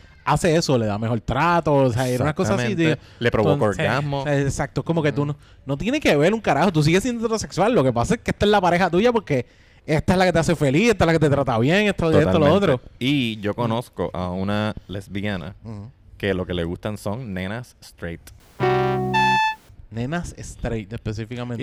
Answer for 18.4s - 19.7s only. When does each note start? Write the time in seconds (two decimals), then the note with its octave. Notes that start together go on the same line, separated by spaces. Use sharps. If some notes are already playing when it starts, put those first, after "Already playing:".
18.60 C2 G3 F#4
19.14 A5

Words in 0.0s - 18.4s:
hace eso, le da mejor trato, o sea, era una cosa así. Le provoca orgasmo. sea, exacto, es como que tú no, no tiene que ver un carajo, tú sigues siendo heterosexual, lo que pasa es que esta es la pareja tuya porque esta es la que te hace feliz, esta es la que te trata bien, esto, esto, lo otro. Y yo conozco a una lesbiana que lo que le gustan son nenas straight.